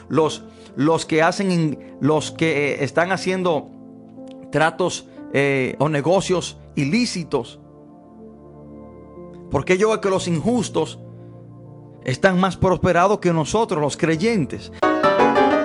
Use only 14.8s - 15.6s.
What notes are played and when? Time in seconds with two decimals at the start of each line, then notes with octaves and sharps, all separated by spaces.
14.82 D#4 F#4 C#5
15.03 G3 D5 A5 E6
15.18 C#3 A#3 F#4 G#4 B4
15.35 C4 C#4 G4 G#4 D5
15.50 D4 D#5